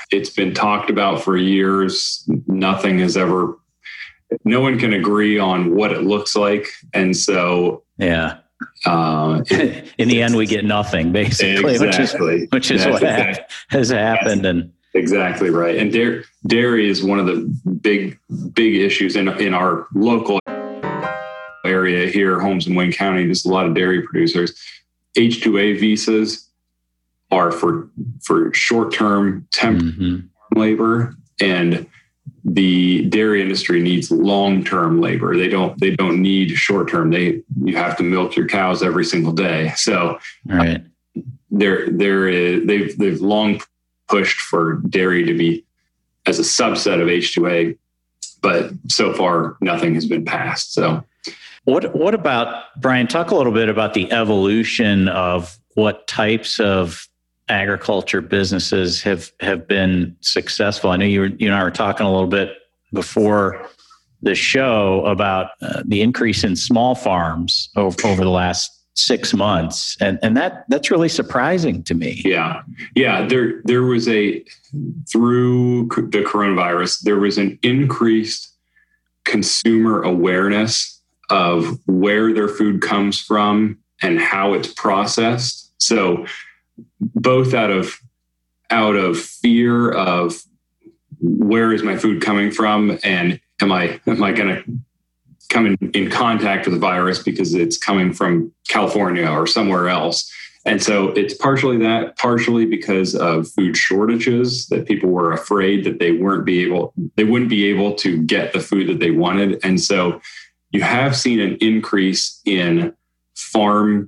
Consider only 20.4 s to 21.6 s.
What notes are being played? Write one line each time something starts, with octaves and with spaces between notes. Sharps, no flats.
G#3 C4 C#4
D3 E3 F#3 G3
C5 D#5 G5 C6 D#6 F6